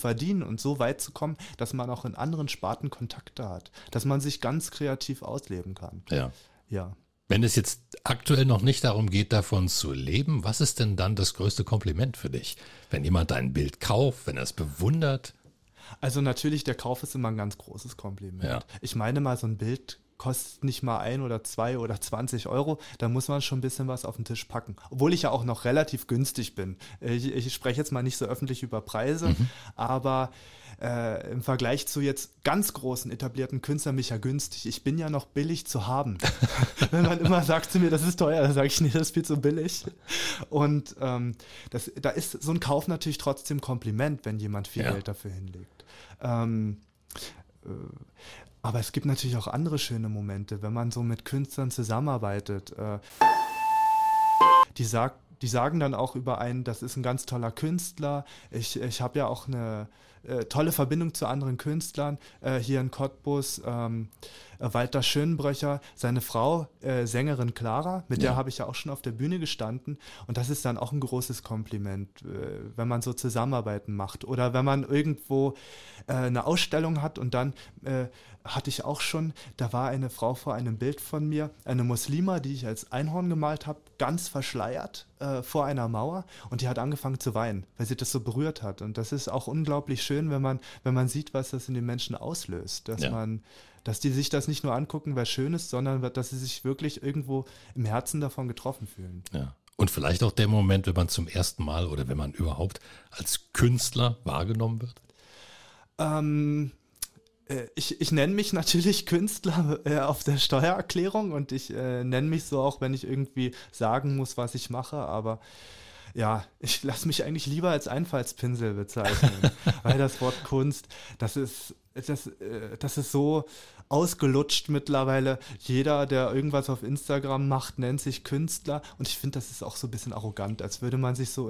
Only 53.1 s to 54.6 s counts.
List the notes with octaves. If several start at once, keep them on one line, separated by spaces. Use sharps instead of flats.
A5
C5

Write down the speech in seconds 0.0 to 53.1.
verdienen und so weit zu kommen, dass man auch in anderen Sparten Kontakte hat, dass man sich ganz kreativ ausleben kann. Ja. Ja. Wenn es jetzt aktuell noch nicht darum geht, davon zu leben, was ist denn dann das größte Kompliment für dich? Wenn jemand dein Bild kauft, wenn er es bewundert, also natürlich, der Kauf ist immer ein ganz großes Kompliment. Ja. Ich meine mal, so ein Bild kostet nicht mal ein oder zwei oder 20 Euro, da muss man schon ein bisschen was auf den Tisch packen. Obwohl ich ja auch noch relativ günstig bin. Ich, ich spreche jetzt mal nicht so öffentlich über Preise, mhm. aber äh, im Vergleich zu jetzt ganz großen etablierten Künstlern mich ja günstig. Ich bin ja noch billig zu haben. Wenn man immer sagt zu mir, das ist teuer, dann sage ich, nee, das ist viel zu billig. Und ähm, das, da ist so ein Kauf natürlich trotzdem Kompliment, wenn jemand viel ja. Geld dafür hinlegt. Ähm, äh, aber es gibt natürlich auch andere schöne Momente, wenn man so mit Künstlern zusammenarbeitet, äh,